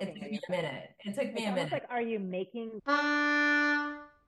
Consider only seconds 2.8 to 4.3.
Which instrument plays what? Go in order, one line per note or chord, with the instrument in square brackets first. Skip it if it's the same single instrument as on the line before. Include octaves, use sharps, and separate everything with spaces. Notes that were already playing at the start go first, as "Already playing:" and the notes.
[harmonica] D4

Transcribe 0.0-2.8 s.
took me a minute. It took me it's a minute. Like, are you making